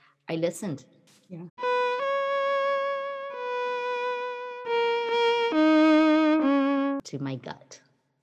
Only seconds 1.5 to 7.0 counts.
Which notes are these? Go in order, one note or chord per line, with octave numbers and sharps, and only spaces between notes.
B4
C#5
B4
A#4
A#4
D#4
C#4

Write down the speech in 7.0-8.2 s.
to my gut.